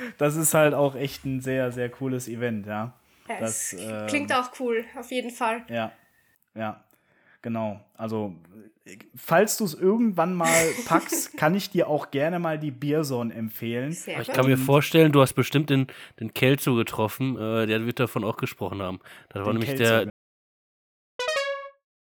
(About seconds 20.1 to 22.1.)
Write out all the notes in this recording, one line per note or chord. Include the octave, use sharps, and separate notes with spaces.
B4
D#5
C#5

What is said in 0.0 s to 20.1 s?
das ist halt auch echt ein sehr, sehr cooles Event, ja. ja das, klingt auch cool, auf jeden Fall. Ja, ja. Genau. Also, falls du es irgendwann mal packst, kann ich dir auch gerne mal die Bierson empfehlen. Sehr ich kann mir vorstellen, du hast bestimmt den, den Kelzo getroffen. Äh, der wird davon auch gesprochen haben. Das war den nämlich Kelzo, der, genau.